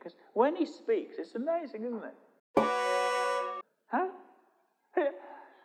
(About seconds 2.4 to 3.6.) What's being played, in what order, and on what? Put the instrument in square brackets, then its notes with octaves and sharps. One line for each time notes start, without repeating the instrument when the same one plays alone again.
[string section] F#4 C#5 [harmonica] B4 [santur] D6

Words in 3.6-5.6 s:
Huh?